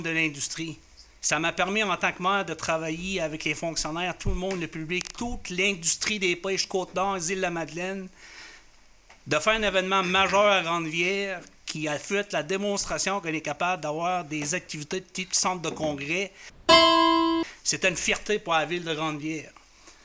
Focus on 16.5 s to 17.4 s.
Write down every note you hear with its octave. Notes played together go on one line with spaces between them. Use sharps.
E4 C6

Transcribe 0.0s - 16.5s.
de l'industrie. Ça m'a permis en tant que maire de travailler avec les fonctionnaires, tout le monde, le public, toute l'industrie des pêches Côte-d'Or, île-la-Madeleine, de faire un événement majeur à Grande-Vière qui a fait la démonstration qu'on est capable d'avoir des activités de type centre de congrès.